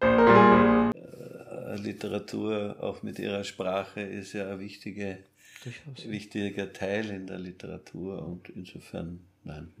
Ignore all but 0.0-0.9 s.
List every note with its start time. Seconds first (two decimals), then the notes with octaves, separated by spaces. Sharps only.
0.01 A#1 C5
0.18 A#4
0.27 A#2 G3
0.35 G#4
0.52 A#1